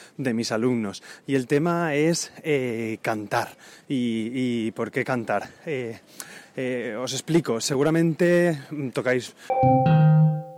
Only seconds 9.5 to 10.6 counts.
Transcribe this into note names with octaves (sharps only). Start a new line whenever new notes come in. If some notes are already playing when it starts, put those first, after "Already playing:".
Already playing: C5 G5
C3
D#3